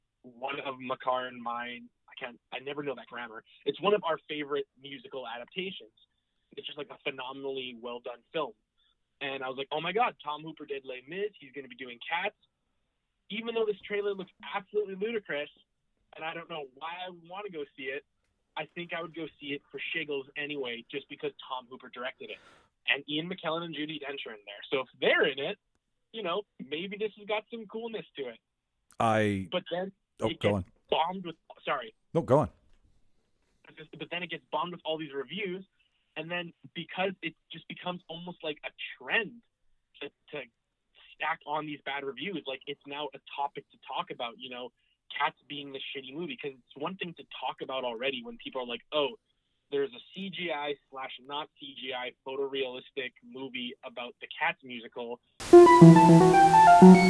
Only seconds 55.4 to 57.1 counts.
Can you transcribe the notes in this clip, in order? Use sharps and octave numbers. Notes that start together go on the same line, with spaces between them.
F4
B5
E3
A5
E3
F#4
G5
A5
F5
F#3
C#7